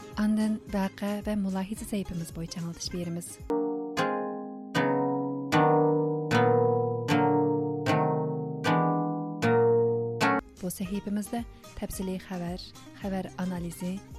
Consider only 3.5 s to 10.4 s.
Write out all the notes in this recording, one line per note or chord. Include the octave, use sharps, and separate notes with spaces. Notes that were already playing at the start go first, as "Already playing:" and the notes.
Already playing: F#3 A#3 D4 G4
G#3 C4 F4 G#4
C#3 F#3 B3 D#4
D#3 F#3 B3 D4
A#2 F#3 B3
D3 F#3 A#3
C3 D#3 F#3 A3
E3 G#3 B3 D4 G4
A#2 F#3 A#3
F#3 A3 C#4 F#4